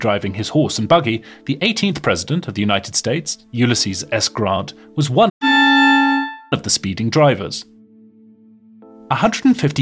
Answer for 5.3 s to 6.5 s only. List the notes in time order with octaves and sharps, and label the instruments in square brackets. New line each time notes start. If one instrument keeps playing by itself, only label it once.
[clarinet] C#4 [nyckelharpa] A5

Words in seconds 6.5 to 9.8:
of the speeding drivers. 150